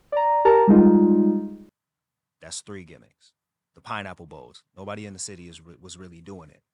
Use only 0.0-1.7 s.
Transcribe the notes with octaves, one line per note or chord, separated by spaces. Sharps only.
D5 A#5
G4 A#4 A5 A#5
G3 G#3 D#4 F4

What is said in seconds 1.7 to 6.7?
That's three gimmicks. The pineapple bowls. Nobody in the city is was really doing it.